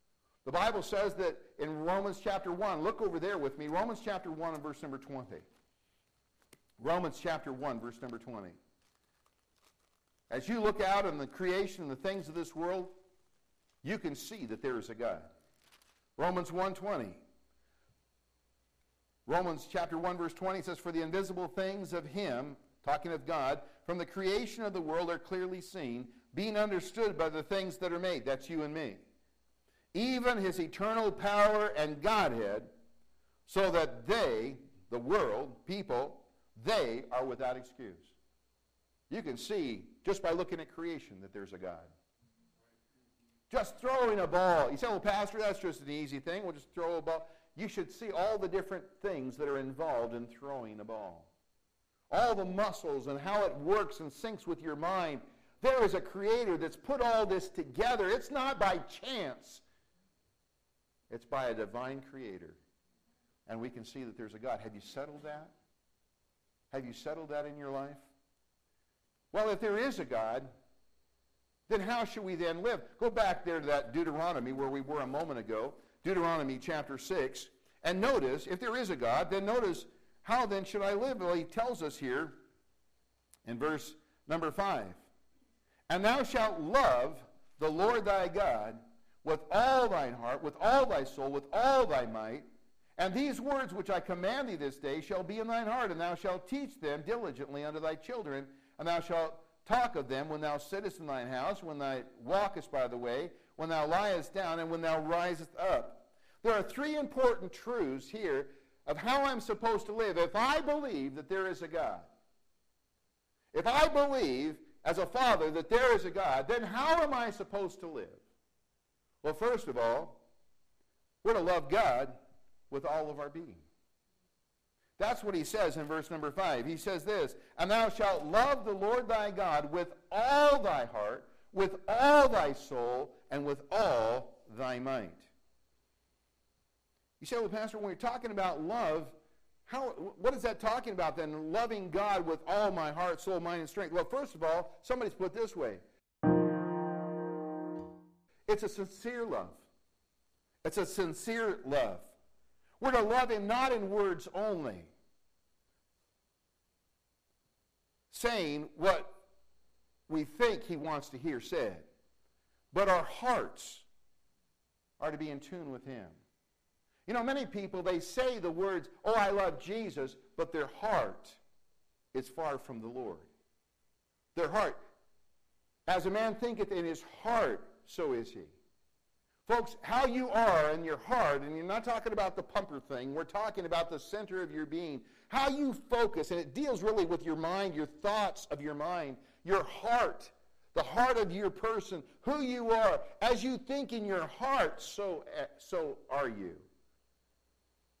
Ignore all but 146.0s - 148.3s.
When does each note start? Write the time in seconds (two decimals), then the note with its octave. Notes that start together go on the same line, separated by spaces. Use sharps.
146.23 D#3 F3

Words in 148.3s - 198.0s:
it's a sincere love. It's a sincere love. We're to love Him not in words only, saying what we think He wants to hear said, but our hearts are to be in tune with Him. You know, many people, they say the words, oh, I love Jesus, but their heart is far from the Lord. Their heart, as a man thinketh in his heart, so is he. Folks, how you are in your heart, and you're not talking about the pumper thing, we're talking about the center of your being. How you focus, and it deals really with your mind, your thoughts of your mind, your heart, the heart of your person, who you are. As you think in your heart, so, eh, so are you.